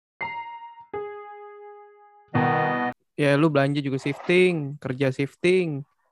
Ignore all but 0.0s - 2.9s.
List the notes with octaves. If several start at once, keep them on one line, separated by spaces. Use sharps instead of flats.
A#5 C7
G#4
C2 B2 D#3 B3 D#5